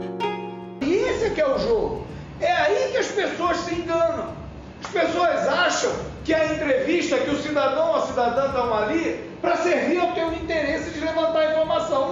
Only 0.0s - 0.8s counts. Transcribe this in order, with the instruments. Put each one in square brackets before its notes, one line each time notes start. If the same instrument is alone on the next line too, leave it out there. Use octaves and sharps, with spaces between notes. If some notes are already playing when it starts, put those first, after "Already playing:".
Already playing: [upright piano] A#2 F#3 C#4
[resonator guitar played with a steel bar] A#4
G#4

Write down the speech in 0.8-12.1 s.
E esse é que é o jogo. É aí que as pessoas se enganam. As pessoas acham que a entrevista, que o cidadão ou a cidadã estão ali para servir ao teu interesse de levantar informação.